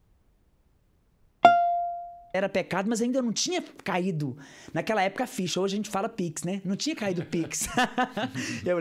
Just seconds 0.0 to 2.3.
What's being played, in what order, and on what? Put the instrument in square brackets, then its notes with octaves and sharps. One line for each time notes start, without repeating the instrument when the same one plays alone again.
[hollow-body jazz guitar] F5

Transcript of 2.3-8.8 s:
era pecado, mas ainda não tinha caído. Naquela época ficha, hoje a gente fala Pix, né? Não tinha caído Pix. eu,